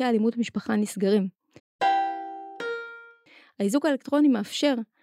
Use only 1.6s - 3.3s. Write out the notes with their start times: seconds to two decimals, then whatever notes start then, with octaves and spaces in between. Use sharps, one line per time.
1.81 E4 G4 B4 F5
2.60 A#4